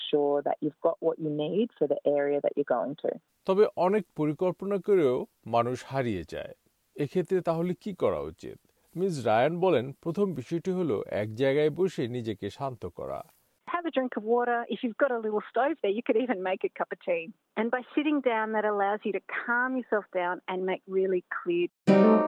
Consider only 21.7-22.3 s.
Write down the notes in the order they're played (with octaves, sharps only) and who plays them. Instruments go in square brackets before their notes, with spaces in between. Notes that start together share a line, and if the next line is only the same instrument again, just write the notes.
[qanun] F#3 C4 D#4 G4 [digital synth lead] G3
[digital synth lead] A3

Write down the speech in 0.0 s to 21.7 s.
sure that you've got what you need for the area that you're going to. তবে অনেক পরিকল্পনা করেও মানুষ হারিয়ে যায় এক্ষেত্রে তাহলে কি করা উচিত মিস রায়ান বলেন প্রথম বিষয়টি হলো এক জায়গায় বসে নিজেকে শান্ত করা Have a drink of water. If you've got a little stove there, you could even make a cup of tea. And by sitting down, that allows you to calm yourself down and make really clear